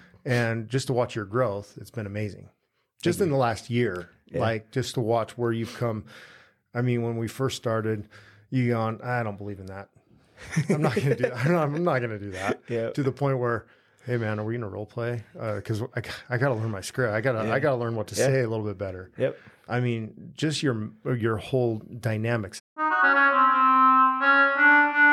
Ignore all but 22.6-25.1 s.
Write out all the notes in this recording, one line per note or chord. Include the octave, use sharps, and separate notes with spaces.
D#4
F#4
C#4
C#4
C4
C4
C#4
D4
D4